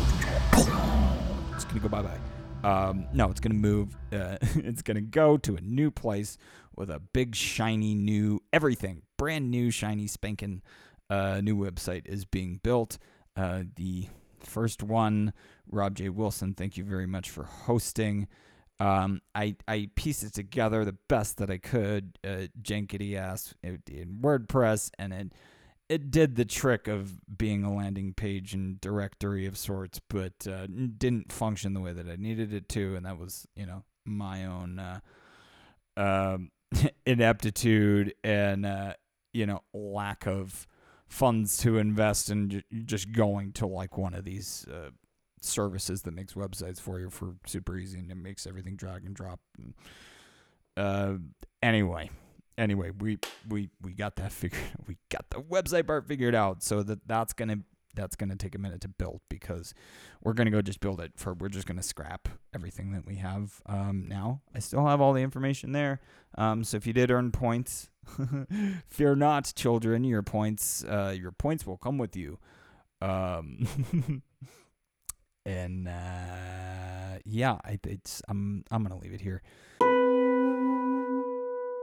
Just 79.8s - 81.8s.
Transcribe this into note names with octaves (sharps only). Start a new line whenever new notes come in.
C4 B4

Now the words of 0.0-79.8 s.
It's gonna go bye bye. Um, no, it's gonna move. Uh, it's gonna go to a new place with a big shiny new everything, brand new shiny spanking uh, new website is being built. Uh, the first one, Rob J. Wilson, thank you very much for hosting. Um, I I pieced it together the best that I could, uh, jankety ass in WordPress, and it it did the trick of being a landing page and directory of sorts, but uh, didn't function the way that I needed it to, and that was you know my own uh, um, ineptitude and uh, you know lack of funds to invest in just going to like one of these uh, services that makes websites for you for super easy and it makes everything drag and drop. Uh, anyway, anyway, we we we got that figured. We got the website part figured out, so that that's gonna that's to take a minute to build because we're to go just build it for we're just to scrap everything that we have um, now i still have all the information there um, so if you did earn points fear not children your points uh, your points will come with you um, and uh, yeah, I, it's I'm I'm gonna leave it here.